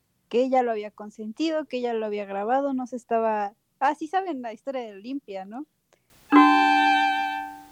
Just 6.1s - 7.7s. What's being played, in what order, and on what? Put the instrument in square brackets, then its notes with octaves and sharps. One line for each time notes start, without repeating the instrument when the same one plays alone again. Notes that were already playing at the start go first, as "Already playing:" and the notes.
[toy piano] D4 F#4 [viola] G5 A5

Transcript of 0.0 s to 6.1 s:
que ella lo había consentido, que ella lo había grabado, no se estaba... Ah, sí saben la historia de Olimpia, ¿no?